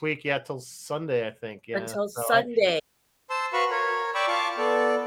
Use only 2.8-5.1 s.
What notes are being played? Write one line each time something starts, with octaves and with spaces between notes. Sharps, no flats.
C5 A5 C6 E6
F#4 B4 F5 B5 C#6
A#4 C#5
D5 G5 B5 C#6 D6 E6
F4 F5 A5 C#6 D6
B3 A4 D5